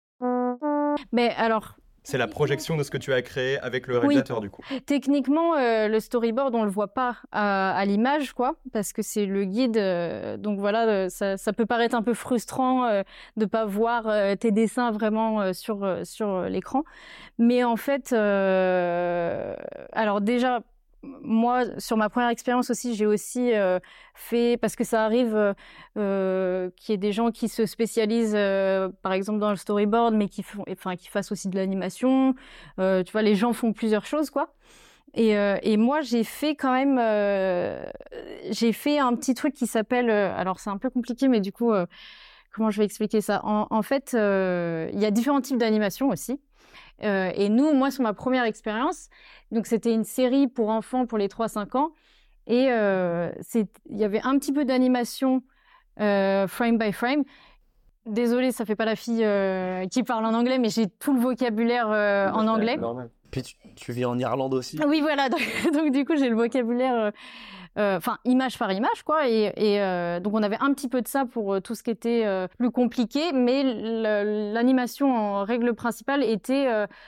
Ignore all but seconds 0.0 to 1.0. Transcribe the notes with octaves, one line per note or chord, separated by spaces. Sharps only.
B3
D4